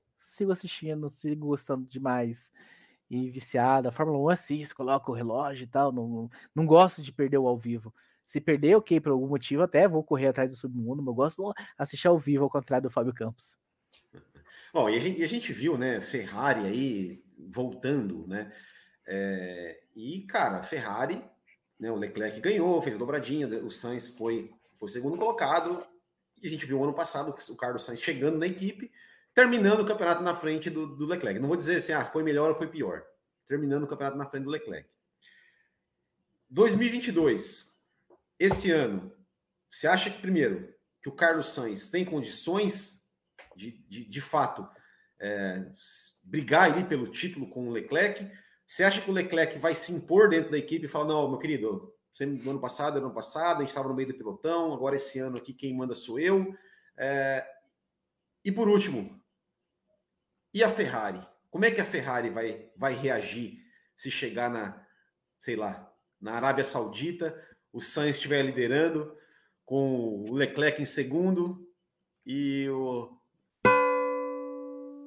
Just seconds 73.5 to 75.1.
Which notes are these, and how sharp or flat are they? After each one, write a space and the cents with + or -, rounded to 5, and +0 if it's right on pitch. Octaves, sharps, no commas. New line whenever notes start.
D4 -45 B4 +35